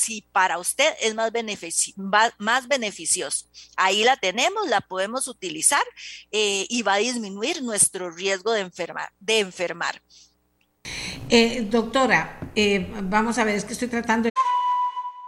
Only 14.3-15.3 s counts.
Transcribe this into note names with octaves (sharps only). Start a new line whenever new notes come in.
C6
B5